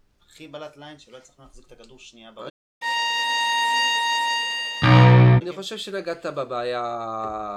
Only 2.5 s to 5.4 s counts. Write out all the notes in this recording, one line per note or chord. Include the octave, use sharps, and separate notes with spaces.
A#5
B1